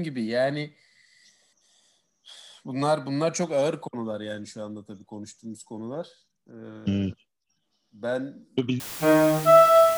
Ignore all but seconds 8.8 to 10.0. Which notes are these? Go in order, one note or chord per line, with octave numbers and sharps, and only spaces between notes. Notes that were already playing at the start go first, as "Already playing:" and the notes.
D#3
E5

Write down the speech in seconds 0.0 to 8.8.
gibi yani bunlar bunlar çok ağır konular yani şu anda tabii konuştuğumuz konular. Ee, evet. Ben bir